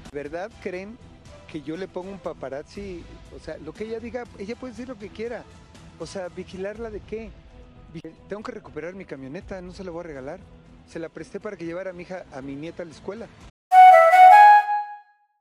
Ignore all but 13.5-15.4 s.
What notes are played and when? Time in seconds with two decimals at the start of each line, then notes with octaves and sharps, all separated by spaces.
13.72 F#5
13.92 E5
14.11 F#5
14.31 G#5